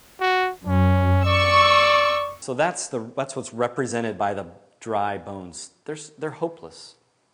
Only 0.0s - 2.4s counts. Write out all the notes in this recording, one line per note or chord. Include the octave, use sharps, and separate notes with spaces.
F#4
F#2 C#4
D5 C#6 E6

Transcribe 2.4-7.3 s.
So that's, the, that's what's represented by the dry bones. They're, they're hopeless.